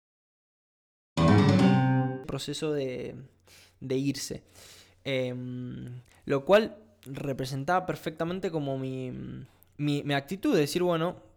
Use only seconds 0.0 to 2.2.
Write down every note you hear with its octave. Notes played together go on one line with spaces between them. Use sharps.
E2
G#2
D3
F#3
C3